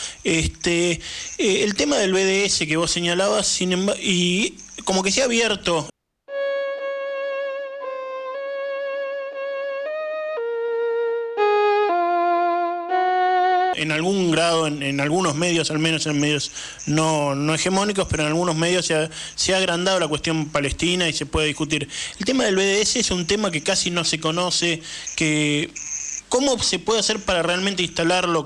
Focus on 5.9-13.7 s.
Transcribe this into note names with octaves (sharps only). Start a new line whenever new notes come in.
C#5
C#5
C5
C#5
C#5
D#5
A#4
G#4
F4
F#4